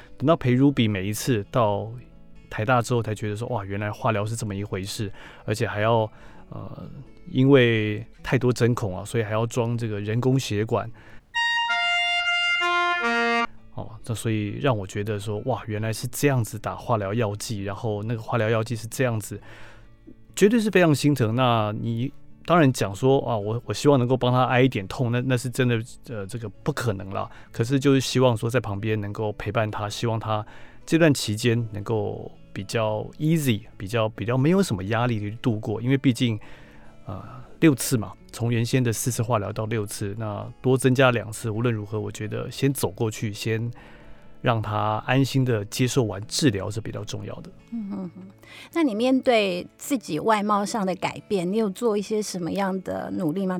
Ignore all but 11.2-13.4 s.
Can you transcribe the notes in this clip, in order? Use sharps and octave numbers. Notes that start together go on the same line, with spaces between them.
A#5
F5
F5
F4
A#3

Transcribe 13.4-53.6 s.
哦。那所以让我觉得说哇，原来是这样子打化疗药剂，然后那个化疗药剂是这样子。绝对是非常心疼。那你当然讲说啊，我我希望能够帮他挨一点痛，那那是真的，呃，这个不可能了。可是就是希望说在旁边能够陪伴他，希望他 这段期间能够比较 easy，比较比较没有什么压力的度过，因为毕竟 啊、呃、六次嘛，从原先的四次化疗到六次，那多增加两次，无论如何，我觉得先走过去，先。让他安心的接受完治疗是比较重要的。嗯哼哼，那你面对自己外貌上的改变，你有做一些什么样的努力吗？